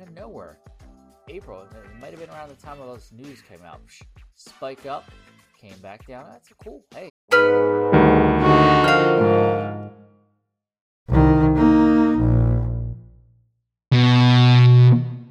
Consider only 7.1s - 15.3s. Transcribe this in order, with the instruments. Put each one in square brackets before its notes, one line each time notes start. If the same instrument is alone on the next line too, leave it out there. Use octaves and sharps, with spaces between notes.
[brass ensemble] G#2 [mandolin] B3 B4 F6
[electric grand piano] D2 D#3 G3
[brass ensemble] D#2 G#2 A3 [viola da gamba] D3 D#4 F#4
[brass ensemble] F3 A#4 [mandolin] F5 G5 [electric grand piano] F6
[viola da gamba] G#2
[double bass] C2 D#3
A#3 D#4
A#1
[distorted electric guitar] B2